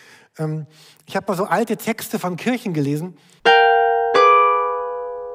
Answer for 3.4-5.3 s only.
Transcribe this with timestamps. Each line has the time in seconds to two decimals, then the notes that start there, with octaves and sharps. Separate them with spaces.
3.45 A#4 F5 G5
4.14 G#4 B4 D6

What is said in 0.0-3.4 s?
Ähm, ich habe mal so alte Texte von Kirchen gelesen,